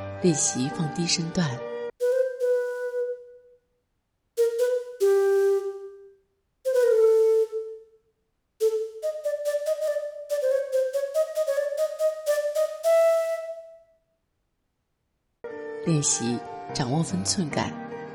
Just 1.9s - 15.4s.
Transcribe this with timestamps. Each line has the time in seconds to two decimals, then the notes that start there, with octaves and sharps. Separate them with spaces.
2.01 B4
2.12 C5
2.41 B4
4.38 A#4
4.59 B4
5.01 G4
6.65 C5
6.74 B4
6.83 A#4
6.92 A4
8.61 A4
9.03 D#5
9.24 D5
9.46 D5
9.66 D#5
9.81 D#5
9.88 D5
10.30 D5
10.42 C5
10.51 C#5
10.73 C5
10.94 C#5
11.15 D#5
11.36 D#5
11.47 C#5
11.57 D5
11.78 D#5
12.00 D#5
12.27 D5
12.56 D#5
12.84 E5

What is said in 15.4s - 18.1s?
练习掌握分寸感，